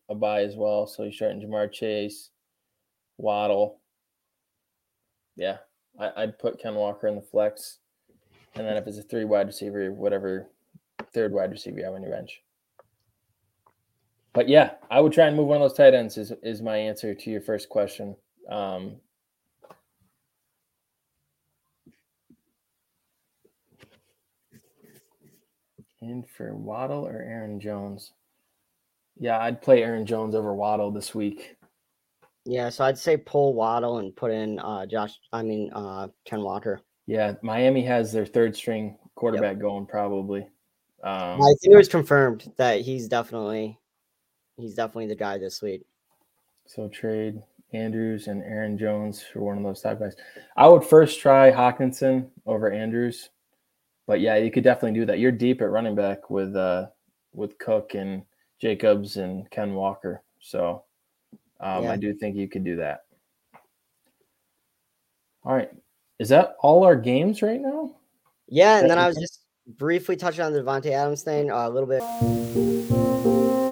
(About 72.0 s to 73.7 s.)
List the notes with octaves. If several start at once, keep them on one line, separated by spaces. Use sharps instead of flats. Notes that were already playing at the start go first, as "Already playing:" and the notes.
Already playing: A#3
A#2
A#3 G4
A#2 C4
A#3 C4 G4